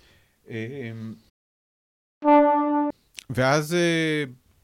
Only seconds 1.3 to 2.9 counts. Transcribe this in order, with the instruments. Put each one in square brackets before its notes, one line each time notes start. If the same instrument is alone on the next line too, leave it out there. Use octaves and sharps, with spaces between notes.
[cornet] D4